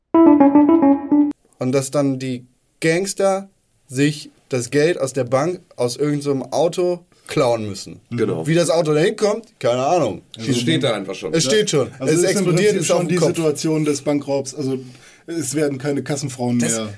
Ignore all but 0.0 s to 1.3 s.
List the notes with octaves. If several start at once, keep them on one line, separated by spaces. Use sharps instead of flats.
E4
D4
C#4
D4
E4
C#4
D4